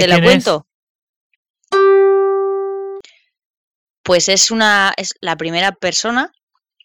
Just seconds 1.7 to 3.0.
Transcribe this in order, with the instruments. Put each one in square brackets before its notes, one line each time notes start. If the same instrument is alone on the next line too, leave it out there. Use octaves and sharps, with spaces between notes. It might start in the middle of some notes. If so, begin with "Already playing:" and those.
[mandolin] G4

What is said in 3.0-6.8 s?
Pues es una. es la primera persona.